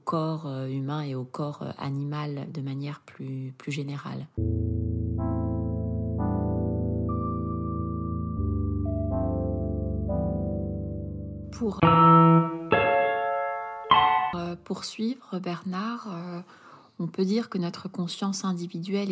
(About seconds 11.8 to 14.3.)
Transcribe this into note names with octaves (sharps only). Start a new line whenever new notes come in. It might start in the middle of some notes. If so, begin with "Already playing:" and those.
E3 A#5 E6
A4 C#5 F5
F#5 A5 B5 C6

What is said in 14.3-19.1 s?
euh, poursuivre, Bernard, euh, on peut dire que notre conscience individuelle